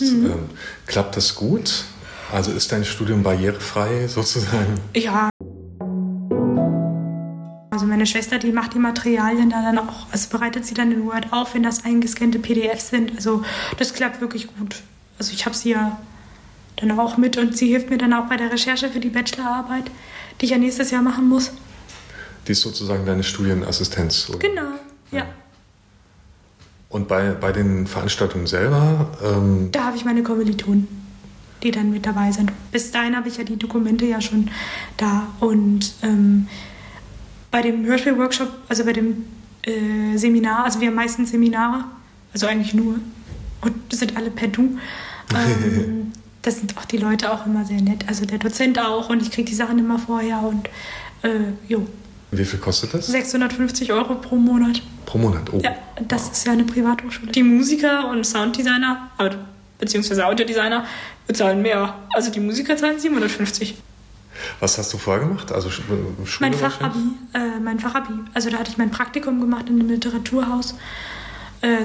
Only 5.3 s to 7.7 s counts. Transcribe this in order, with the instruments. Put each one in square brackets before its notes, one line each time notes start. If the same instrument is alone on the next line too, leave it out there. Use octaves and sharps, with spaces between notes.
[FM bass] F2
F#3
[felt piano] E1 B3 [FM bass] G2
[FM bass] E3 [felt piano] C#4 E5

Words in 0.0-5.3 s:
Mhm. ähm, klappt das gut? Also ist dein Studium barrierefrei sozusagen? Ja,